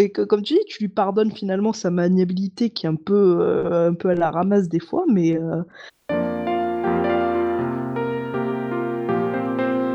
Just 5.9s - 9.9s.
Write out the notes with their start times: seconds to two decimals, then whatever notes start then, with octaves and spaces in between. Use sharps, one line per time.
6.09 F2 F3 A#3 D4 D5
6.47 F4 F5
6.84 F2 F3 A#3 G4 G5
7.04 D5
7.09 F4 F5
7.35 F4 F5
7.59 C3 A#3
7.96 A#4 A#5
8.34 C3 A#3 G4
8.71 F4
9.08 A#2 F3 A#3 G4
9.34 C4 C5
9.59 C4 C5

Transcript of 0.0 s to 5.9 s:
Et que, comme tu dis, tu lui pardonnes finalement sa maniabilité qui est un peu, euh, un peu à la ramasse des fois, mais euh,